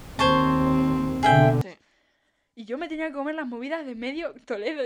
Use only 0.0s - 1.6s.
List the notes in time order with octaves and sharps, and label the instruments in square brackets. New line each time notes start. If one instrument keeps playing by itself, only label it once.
[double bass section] D#2 [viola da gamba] C4 [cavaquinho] C5 C#5 A5
[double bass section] B2 D3 [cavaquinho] G#4 E5 G5